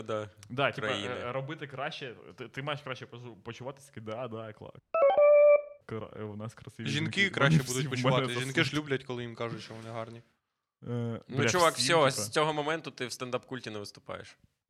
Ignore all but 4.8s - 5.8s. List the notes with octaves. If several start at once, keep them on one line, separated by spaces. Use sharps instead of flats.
E5
C#5
G5
D5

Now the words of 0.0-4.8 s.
да. Да, типа, країни. е, робити краще. Ти, ти маєш краще почу- почуватися, такий, да, да, кла...